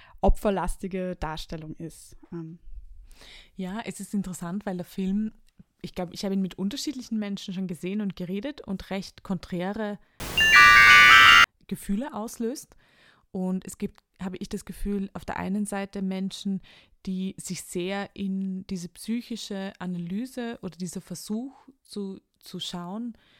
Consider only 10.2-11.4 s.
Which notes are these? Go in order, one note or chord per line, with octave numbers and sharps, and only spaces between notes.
A6 F7
D6 F#6 G#6 A#6 B6 D7
G6 G#6 C7 C#7
D6 F#6 C7 C#7 D#7 F#7
D#6 E6 G6 G7
D6 D#6 F6 B6 F7 G7